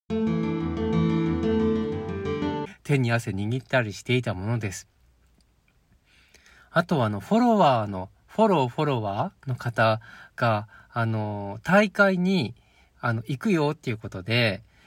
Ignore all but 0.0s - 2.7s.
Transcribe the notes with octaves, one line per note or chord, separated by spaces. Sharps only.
A3
E3
D4
E2
A3
E3
D4
E2
A3
D3
D4
G2
G3
D3
D4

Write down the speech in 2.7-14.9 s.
手に汗握ったりしていたものです。あとはあの、フォロワーの、フォローフォロワーの方が、あの、大会に、あの、行くよっていうことで、